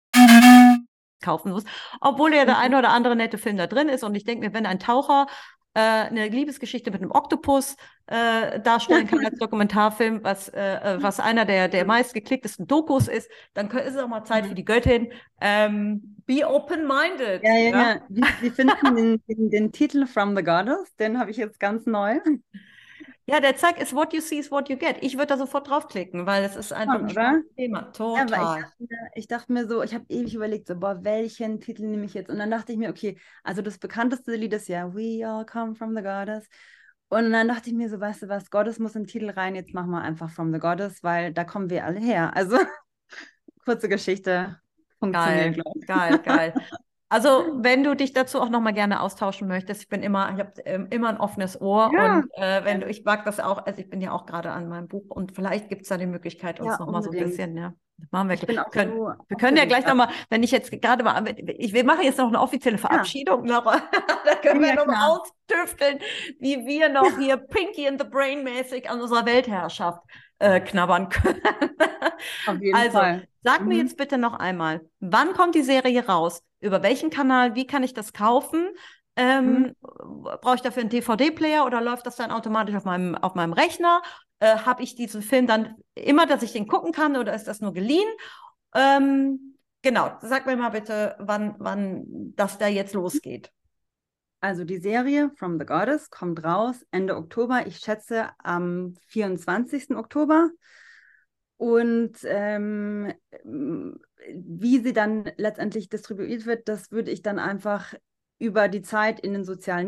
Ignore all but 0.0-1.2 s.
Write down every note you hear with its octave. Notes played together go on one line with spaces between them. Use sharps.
B3
A#3
B3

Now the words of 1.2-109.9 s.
kaufen muss. Obwohl ja der mhm. eine oder andere nette Film da drin ist. Und ich denke mir, wenn ein Taucher äh, eine Liebesgeschichte mit einem Oktopus äh, darstellen kann als Dokumentarfilm, was, äh, äh, was einer der, der meistgeklicktesten Dokus ist, dann ist es auch mal Zeit für die Göttin. Ähm, be open-minded. Ja, ja, ja. ja. Wie, wie finden den, den, den Titel From the Goddess? Den habe ich jetzt ganz neu. Ja, der Zack ist what you see is what you get. Ich würde da sofort draufklicken, weil es ist einfach Schon, ein Thema. Total. Ja, ich, dachte, ich, dachte, mir so, ich habe ewig überlegt, so, boah, welchen Titel nehme ich jetzt? Und dann dachte ich mir, okay, also das bekannteste Lied ist ja We All Come From the Goddess. Und dann dachte ich mir so, weißt du was, Goddess muss im Titel rein, jetzt machen wir einfach From the Goddess, weil da kommen wir alle her. Also, kurze Geschichte. Geil, geil, geil. Also, wenn du dich dazu auch noch mal gerne austauschen möchtest, ich bin immer, ich habe ähm, immer ein offenes Ohr ja. und äh, wenn du, ich mag das auch, also ich bin ja auch gerade an meinem Buch und vielleicht gibt es da die Möglichkeit, uns ja, noch mal so ein bisschen, ja. Machen wir, wir können, so wir können ja gleich nochmal, wenn ich jetzt gerade mal, ich, wir machen jetzt noch eine offizielle Verabschiedung, ja. noch, da können wir ja, nochmal austüfteln, wie wir noch hier Pinky in the Brain mäßig an unserer Weltherrschaft äh, knabbern können. Auf jeden also, Fall. Sag mhm. mir jetzt bitte noch einmal, wann kommt die Serie raus? Über welchen Kanal? Wie kann ich das kaufen? Ähm, mhm. Brauche ich dafür einen DVD-Player oder läuft das dann automatisch auf meinem, auf meinem Rechner? Äh, Habe ich diesen Film dann immer, dass ich den gucken kann oder ist das nur geliehen? Ähm, genau, sag mir mal bitte, wann, wann das da jetzt losgeht. Also die Serie From the Goddess kommt raus Ende Oktober. Ich schätze am 24. Oktober. Und ähm, wie sie dann letztendlich distribuiert wird, das würde ich dann einfach über die Zeit in den sozialen